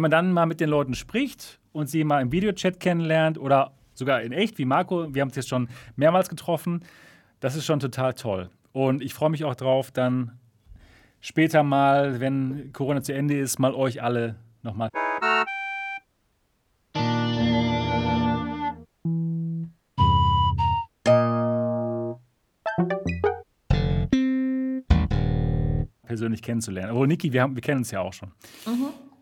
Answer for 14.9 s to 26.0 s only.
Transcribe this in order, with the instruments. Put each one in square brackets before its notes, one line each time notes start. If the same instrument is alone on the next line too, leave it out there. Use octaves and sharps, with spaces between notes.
[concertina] D#4 E4 G#4 B4 C#5
A3 F#4 A#5 E6 F6
G5
[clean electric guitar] A#2 D#3 [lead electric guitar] D4
[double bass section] E2 A#3
[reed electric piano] E3
[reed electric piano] E2 G2 C3 [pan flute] B5
[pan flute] A#5
[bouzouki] A#2 D#5
[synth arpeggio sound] E5 A5 G6
F3 F#3 F4 F#4
G4 D5
F2 B6 D#7
G#4 A#4 F#5 G5
[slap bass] F1 D3
C4
A1 D#2 G3
D#1 G2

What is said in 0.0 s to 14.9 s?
man dann mal mit den Leuten spricht und sie mal im Videochat kennenlernt oder sogar in echt, wie Marco, wir haben uns jetzt schon mehrmals getroffen, das ist schon total toll. Und ich freue mich auch drauf, dann später mal, wenn Corona zu Ende ist, mal euch alle nochmal